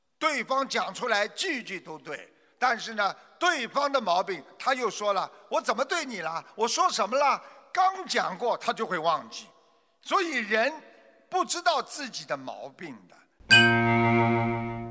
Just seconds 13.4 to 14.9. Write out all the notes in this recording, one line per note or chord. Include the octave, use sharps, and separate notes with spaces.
A#2 G6 D#7 F#7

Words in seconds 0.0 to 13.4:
对方讲出来句句都对，但是呢，对方的毛病他又说了，我怎么对你了？我说什么了？刚讲过，他就会忘记。所以人不知道自己的毛病的。